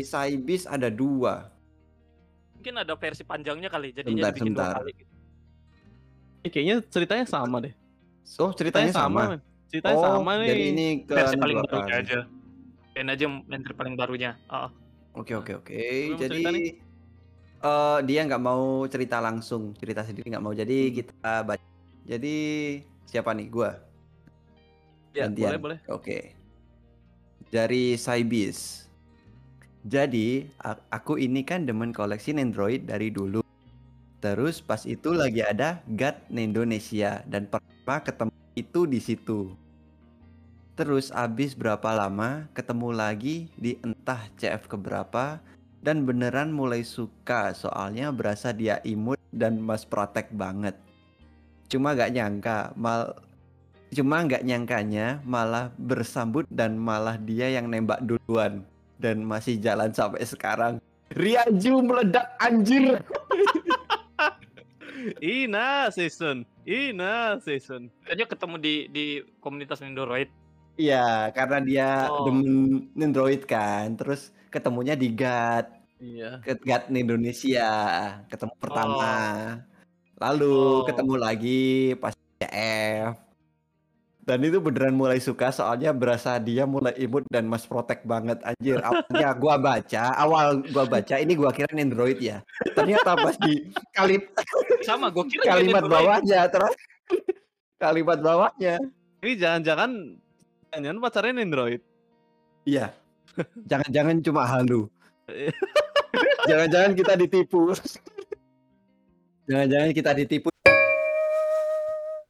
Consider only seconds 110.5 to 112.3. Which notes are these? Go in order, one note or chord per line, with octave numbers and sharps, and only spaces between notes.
C#5 D#5 D7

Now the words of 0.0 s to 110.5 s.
Saibis ada dua. Mungkin ada versi panjangnya kali. Jadi Sebentar, dibikin dua sebentar. kali. gitu. Ini kayaknya ceritanya sama deh. Oh, ceritanya sama. men. Ceritanya oh, sama nih. Jadi ini ke Versi paling dua kali. aja. Dan aja menteri paling barunya. Oh, Oke, oke, oke. Jadi eh, dia nggak mau cerita langsung, cerita sendiri nggak mau. Jadi kita baca. Jadi siapa nih? Gua. Ya, gantian. boleh, boleh. Oke. Dari Saibis. Jadi, aku ini kan demen koleksi Nendroid dari dulu. Terus pas itu lagi ada GAT Indonesia dan pertama ketemu itu di situ. Terus abis berapa lama ketemu lagi di entah CF keberapa dan beneran mulai suka soalnya berasa dia imut dan mas protek banget. Cuma gak nyangka mal Cuma nggak nyangkanya malah bersambut dan malah dia yang nembak duluan dan masih jalan sampai sekarang. Riaju meledak anjir. Ina season. Ina season. Kayaknya ketemu di di komunitas Nindoroid. Iya, karena dia Oh. demen Android kan. Terus ketemunya di GAT, Iya. ke GAT Indonesia, ketemu pertama. Lalu Oh. ketemu lagi pas CF. Dan itu beneran mulai suka soalnya berasa dia mulai imut dan mas protek banget anjir. Awalnya gua baca, awal gua baca ini gua kira Android ya. Ternyata pas di kalim, Sama, gue kira kalimat bawahnya terus kalimat bawahnya. Ini jangan-jangan jangan pacarnya Android. Iya. Jangan-jangan cuma halu. Jangan-jangan kita ditipu. Jangan-jangan kita ditipu